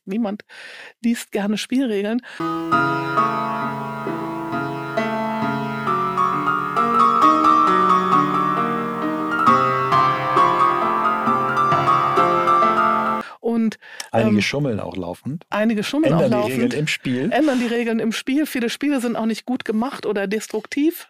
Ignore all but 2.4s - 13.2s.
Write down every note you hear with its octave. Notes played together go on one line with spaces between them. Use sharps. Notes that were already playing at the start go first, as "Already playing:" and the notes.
Already playing: E3 D#6
C#3 D#6 F6
A3 C#6 D#6
C#3
E3
C#3
A3
C#3
F#3 D6 E6
C#6 D#6
D3
D#6 F6
A#3 D6 E6
E6
C#6 D#6
D#4 C#6 D#6
D6 E6
F#3 D6 E6
C#6 D#6
D3 C#6 D#6
D6 E6
A#3 D6 E6
D#4
F6
E6
C3 C#6 D#6
C#2 C6 D6
F3 B5 C#6
C#6 D#6
A3 D6 E6
D#6 F6
C3 D6 E6
F6
D6 E6
C#2
C#6 D#6
F3 D6 E6
D6 E6
A3
D#6 F6
E6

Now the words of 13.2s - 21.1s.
Und einige ähm, schummeln auch laufend. Einige schummeln ändern auch laufend. Ändern die Regeln im Spiel. Ändern die Regeln im Spiel. Viele Spiele sind auch nicht gut gemacht oder destruktiv.